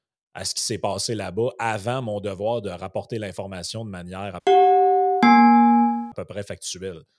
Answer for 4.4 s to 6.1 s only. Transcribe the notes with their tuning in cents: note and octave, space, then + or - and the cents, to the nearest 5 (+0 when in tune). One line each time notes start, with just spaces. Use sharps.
G4 -10 F#5 -25
A#3 +20 G#5 +0